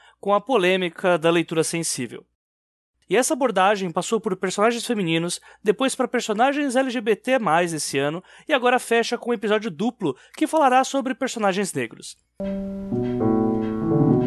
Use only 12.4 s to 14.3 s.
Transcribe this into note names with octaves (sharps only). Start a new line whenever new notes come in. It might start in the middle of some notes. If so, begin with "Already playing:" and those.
Already playing: G3
B2
A2
E3
D3
C3
B2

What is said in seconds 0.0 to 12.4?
com a polêmica da leitura sensível. E essa abordagem passou por personagens femininos, depois para personagens LGBT esse ano, e agora fecha com um episódio duplo que falará sobre personagens negros.